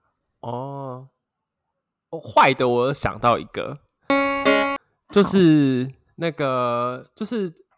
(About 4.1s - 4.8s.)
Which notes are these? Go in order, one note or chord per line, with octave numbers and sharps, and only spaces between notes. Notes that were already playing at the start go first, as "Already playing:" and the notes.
Already playing: C#4
G#3 C#4